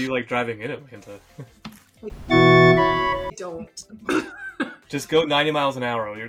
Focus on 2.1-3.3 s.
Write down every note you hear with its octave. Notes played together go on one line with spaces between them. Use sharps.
B2 E3 E4 F#4 C#6 A6
C#5 B5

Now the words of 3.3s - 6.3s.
don't. Just go 90 miles an hour. You're,